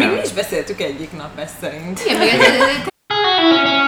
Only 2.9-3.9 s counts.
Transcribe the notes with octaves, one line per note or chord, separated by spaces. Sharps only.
G#4
F#4
E4
C#4
C#4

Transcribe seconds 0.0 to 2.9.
mi is beszéltük egyik nap ezt szerint. Igen, még